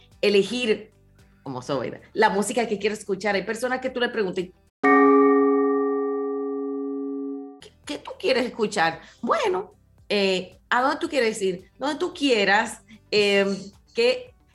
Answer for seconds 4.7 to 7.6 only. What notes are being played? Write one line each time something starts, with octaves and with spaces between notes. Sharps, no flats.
C#4 G#4 F#5 D6 A#6 C#7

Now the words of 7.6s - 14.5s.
¿qué, tú quieres escuchar? Bueno, eh, ¿a dónde tú quieres ir? Donde tú quieras, eh, ¿qué,